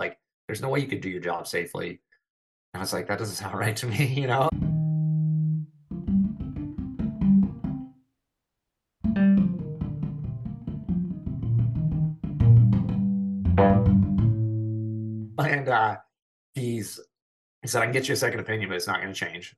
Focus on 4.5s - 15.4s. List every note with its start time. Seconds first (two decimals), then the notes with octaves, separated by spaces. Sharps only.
4.52 D3
4.62 D#3
5.91 F3
6.07 G3
6.24 A3
6.40 C4
6.56 D4
6.78 C4
6.99 A3
7.21 G3
7.43 A#3
7.64 C4
9.04 A3
9.16 G3
9.37 F3
9.59 D#3
9.81 D3
10.03 D3
10.24 C3
10.45 A#3
10.67 A3
10.89 F3
11.10 D#3
11.26 C3
11.43 A#2
11.59 C3
11.75 D#3
11.91 D#3
12.24 D3
12.40 A#2
12.56 G2
12.73 F2
12.89 G2
13.45 F2
13.58 G2
13.69 A2
13.86 G2
14.02 G2
14.18 A2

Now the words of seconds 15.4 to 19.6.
And uh, he's, he said, I can get you a second opinion, but it's not going to change.